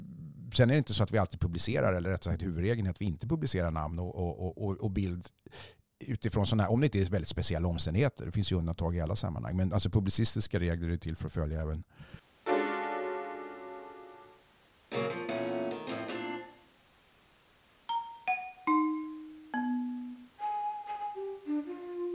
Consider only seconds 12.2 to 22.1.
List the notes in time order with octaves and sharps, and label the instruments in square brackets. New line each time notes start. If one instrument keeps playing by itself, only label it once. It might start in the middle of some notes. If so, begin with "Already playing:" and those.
[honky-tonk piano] G#3 C#4 D4 F4 F#4 A4
[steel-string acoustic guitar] A#2 C#3 F#3 A#3
F3
E2 A#2 A3 C#4 F#5
D#3
F2 A2 C4
A#2 C4 D4
[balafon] A#5
F#5
D#4
B3
[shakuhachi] G#5
G#5
G#5
G4
D4
F4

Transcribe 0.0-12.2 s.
sen är det inte så att vi alltid publicerar, eller rätt sagt huvudregeln är att vi inte publicerar namn och, och, och, och bild utifrån sådana här, om det inte är väldigt speciella omständigheter. Det finns ju undantag i alla sammanhang. Men alltså publicistiska regler är till för att följa även